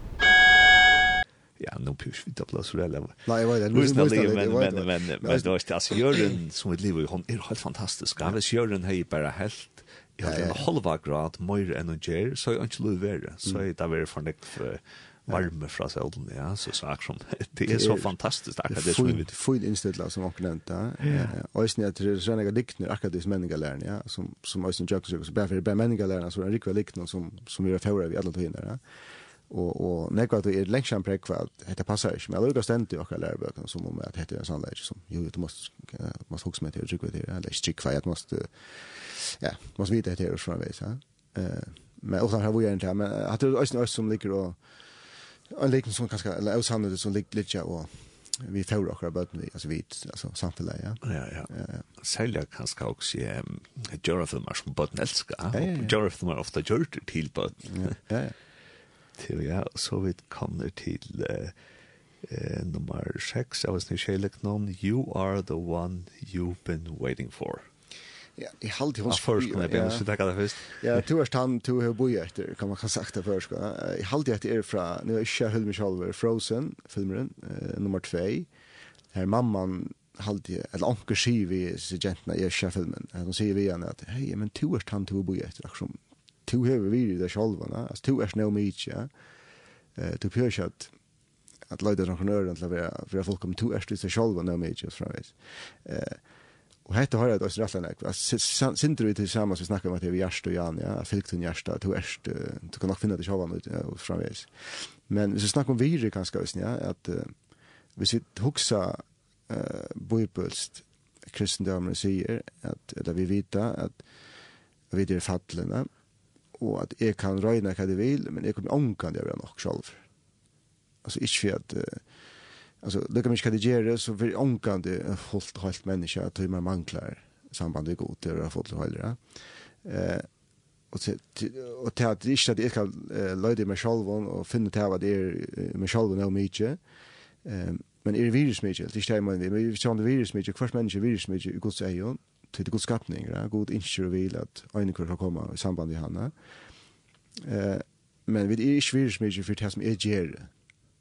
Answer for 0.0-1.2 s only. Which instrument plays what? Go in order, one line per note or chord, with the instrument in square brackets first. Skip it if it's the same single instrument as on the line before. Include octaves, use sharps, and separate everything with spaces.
[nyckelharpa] F#5 [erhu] G#6